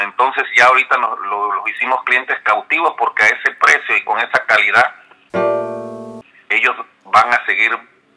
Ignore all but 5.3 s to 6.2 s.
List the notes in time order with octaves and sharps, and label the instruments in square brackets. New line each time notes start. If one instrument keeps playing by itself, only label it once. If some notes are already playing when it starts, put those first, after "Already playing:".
[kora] A#2 A3 G4